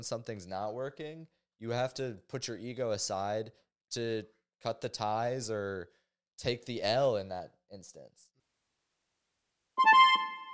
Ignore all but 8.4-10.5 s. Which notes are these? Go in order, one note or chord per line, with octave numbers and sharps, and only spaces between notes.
C6
A5
C6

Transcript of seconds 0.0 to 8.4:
when something's not working, you have to put your ego aside to cut the ties or take the L in that instance.